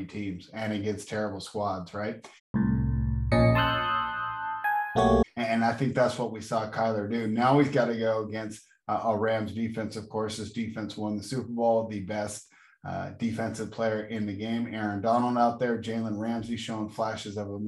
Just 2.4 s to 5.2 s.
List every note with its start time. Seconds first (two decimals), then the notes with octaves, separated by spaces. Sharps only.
2.54 C2 A2
3.32 A#1 A#2 C#4 D#5 C#7
3.55 A5 C6 D#6 E6 F#6 G6
4.64 G#5
4.95 B1 A3 A#3 F#4 G4 C#5